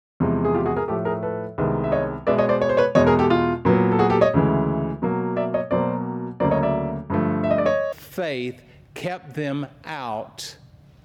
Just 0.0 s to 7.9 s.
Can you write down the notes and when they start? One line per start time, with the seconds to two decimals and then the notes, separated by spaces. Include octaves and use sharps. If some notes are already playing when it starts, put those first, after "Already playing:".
0.20 E2 C3 F3 G#3
0.45 G#4
0.54 F4 G4
0.66 F#4 G#4
0.76 G#4 A#4
0.88 A2 F3 A3 G4 A4
1.05 G#4 A#4
1.23 A4 B4
1.58 C2 C3 D#3 G#3 B3
1.84 E5
1.92 C#5 D#5
2.27 B2 G#3 B3 D5 E5
2.38 C#5 D#5
2.49 C5 D5
2.62 C#5
2.69 C5
2.77 B4 C#5
2.95 E2 B2 G#3 C#5 D#5
3.07 G#4 A#4
3.19 G4 A4
3.30 F4
3.65 A#2 F#3 B3
3.91 A4
3.99 F#4 G#4
4.10 G4 A4
4.21 C#5 D#5
4.34 D2 C#3 E3 G#3
5.02 B2 F#3 A#3
5.36 D5 E5
5.54 C#5 D#5
5.71 B2 F#3 A#3 C5 D5
6.40 D2 C#3 F#3 A#3 C5 D5
6.51 C#5 D#5
6.63 D5 E5
7.10 G2 D3 F3 A3
7.44 E5
7.51 D#5
7.58 D5
7.66 C#5 D#5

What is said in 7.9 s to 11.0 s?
faith kept them out